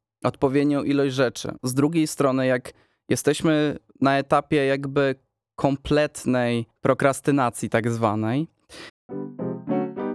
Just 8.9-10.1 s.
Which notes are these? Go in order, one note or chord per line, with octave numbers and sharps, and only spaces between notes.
D3 G3 B3
C3 F3 G#3 C4
D3 F#3 A3 C#4 F#4
G3 B3 D#4 G4